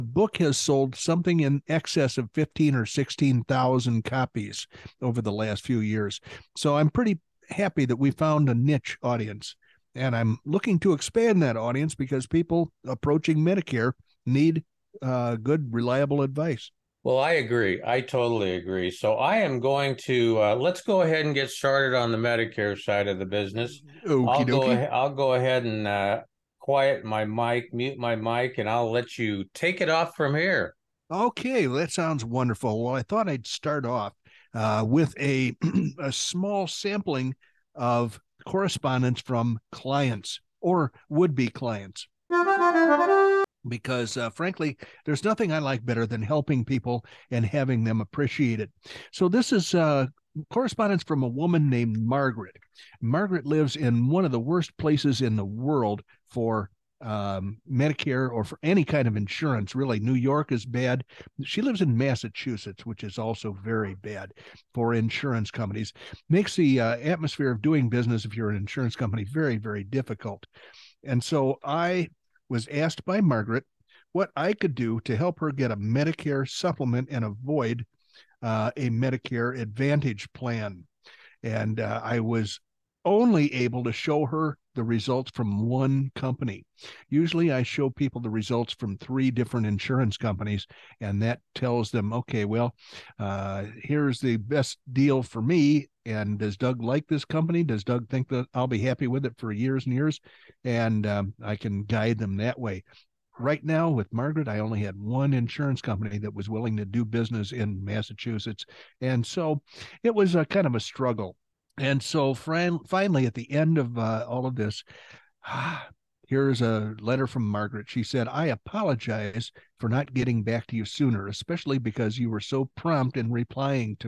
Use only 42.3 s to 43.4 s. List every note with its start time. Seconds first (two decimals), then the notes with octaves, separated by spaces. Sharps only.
42.31 F4
42.46 G4
42.60 F4
42.74 E4
42.88 D4
42.98 F4
43.07 G4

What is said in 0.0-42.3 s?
book has sold something in excess of 15 or 16,000 copies over the last few years. So I'm pretty happy that we found a niche audience. And I'm looking to expand that audience because people approaching Medicare need uh, good, reliable advice. Well, I agree. I totally agree. So I am going to uh, let's go ahead and get started on the Medicare side of the business. Okey I'll go. I'll go ahead and uh, quiet my mic, mute my mic, and I'll let you take it off from here. Okay, that sounds wonderful. Well, I thought I'd start off uh, with a a small sampling of correspondence from clients or would be clients